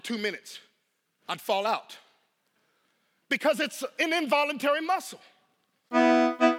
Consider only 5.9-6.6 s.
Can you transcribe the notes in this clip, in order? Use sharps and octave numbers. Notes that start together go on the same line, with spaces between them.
B3 E4
B3 E4